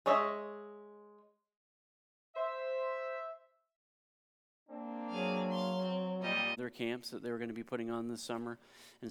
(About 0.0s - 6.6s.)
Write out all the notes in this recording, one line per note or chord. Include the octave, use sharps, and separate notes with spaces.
G#3 C#5 D#5 E5
C5 E5
A#3 C4 D4
F#3 G#4 F5
F5 C6
C4
A#2 G3 F4 D#5